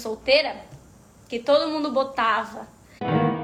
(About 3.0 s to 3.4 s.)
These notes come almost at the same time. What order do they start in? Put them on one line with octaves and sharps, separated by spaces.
B3 E3 D#3 G3 A#3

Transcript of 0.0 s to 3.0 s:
solteira, que todo mundo botava,